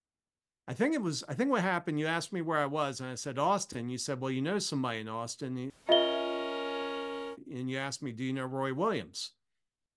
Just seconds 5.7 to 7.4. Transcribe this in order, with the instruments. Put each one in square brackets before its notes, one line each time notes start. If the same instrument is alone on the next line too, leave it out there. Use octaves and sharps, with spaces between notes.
[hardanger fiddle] C#4 A#4 [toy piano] F4 E5 [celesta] D#5 G7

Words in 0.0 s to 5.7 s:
I think it was, I think what happened, you asked me where I was, and I said, Austin. You said, well, you know somebody in Austin.